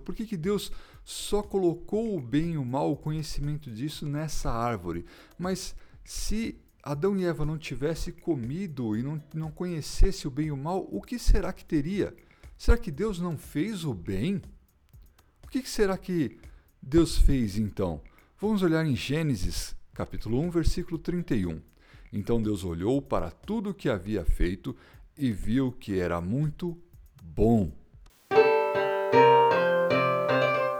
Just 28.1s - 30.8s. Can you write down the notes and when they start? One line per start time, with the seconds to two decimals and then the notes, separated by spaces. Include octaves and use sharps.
28.31 G4
28.35 G3 A4
28.75 G3
29.12 C3 A#4
29.51 F3 C5
29.90 C3 D5
30.28 C3 C5
30.42 D5
30.54 C5